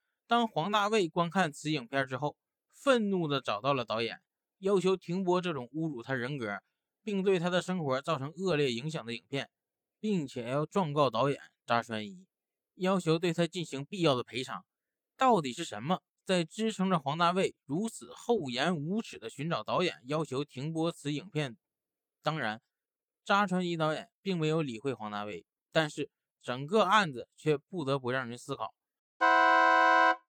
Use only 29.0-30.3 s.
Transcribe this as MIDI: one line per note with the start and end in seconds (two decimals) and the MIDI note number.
29.21 30.11 64
29.21 30.11 72
29.21 30.11 78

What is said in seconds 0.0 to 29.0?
当黄大卫观看此影片之后，愤怒地找到了导演，要求停播这种侮辱他人格，并对他的生活造成恶劣影响的影片，并且要状告导演查传仪，要求对他进行必要的赔偿。到底是什么？在支撑着黄大卫如此厚颜无耻的寻找导演，要求停播此影片。当然，扎川一导演并没有理会黄大卫，但是整个案子却不得不让人思考：